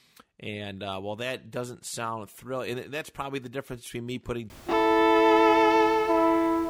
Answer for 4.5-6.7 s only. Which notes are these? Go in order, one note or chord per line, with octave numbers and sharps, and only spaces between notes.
E4 A4
E4